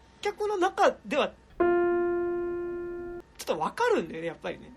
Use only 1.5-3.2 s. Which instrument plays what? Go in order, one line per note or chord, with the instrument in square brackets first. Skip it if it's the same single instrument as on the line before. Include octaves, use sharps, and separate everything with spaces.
[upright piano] F4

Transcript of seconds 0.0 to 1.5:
客の中では